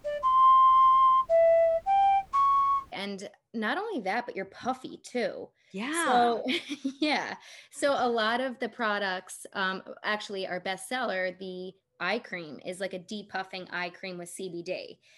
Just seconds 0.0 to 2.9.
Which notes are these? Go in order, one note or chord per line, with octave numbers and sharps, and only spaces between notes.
D5
C6
E5
G5
C#6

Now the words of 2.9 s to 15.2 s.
And not only that, but you're puffy too. Yeah. So, yeah. So a lot of the products, um, actually, our bestseller, the eye cream, is like a depuffing eye cream with CBD.